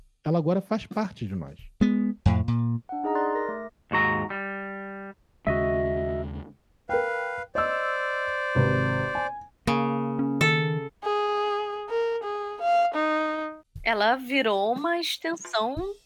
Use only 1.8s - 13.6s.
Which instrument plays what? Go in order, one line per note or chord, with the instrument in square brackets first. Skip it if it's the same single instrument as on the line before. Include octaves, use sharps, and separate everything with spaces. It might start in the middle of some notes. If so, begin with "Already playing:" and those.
[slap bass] G#3 B3
F2 A2
A#2
[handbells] D4 F#5
D#4 G#4 D#5 A#5
D5 C6 F#6 A6
A#4 A#6
A3 D6
[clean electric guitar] D#2 G#2 F#4 A#5
G3
[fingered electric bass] D#2 C#3 G#3 [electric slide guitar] F#4 D#5 E5
[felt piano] A#4 G5 [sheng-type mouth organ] B4 F5
[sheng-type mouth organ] C5 D5 [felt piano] D#5 E6
[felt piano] G#1 C3 B4
G#5
[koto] C#3 [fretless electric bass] A#3
[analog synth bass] C#4
[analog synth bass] D#3 [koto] A4
[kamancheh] G#4
A#4
G#4
F5
D#4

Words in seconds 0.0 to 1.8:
Ela agora faz parte de nós.